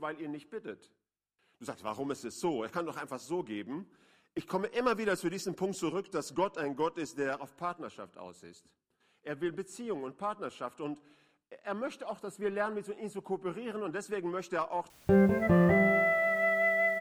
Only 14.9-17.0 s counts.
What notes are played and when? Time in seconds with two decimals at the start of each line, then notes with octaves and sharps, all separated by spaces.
15.09 G3 C5
15.29 A3 C5
15.40 E5
15.49 F3 D5
15.69 G3 E5